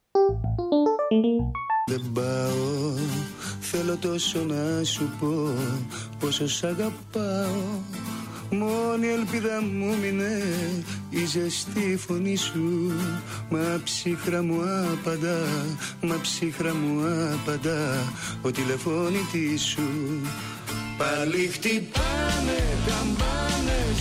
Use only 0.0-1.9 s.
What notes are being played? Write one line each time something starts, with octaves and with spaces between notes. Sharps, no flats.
G4
A1
A1
F4
D4
A4
D5
A3
A#3
B1
C#6
A5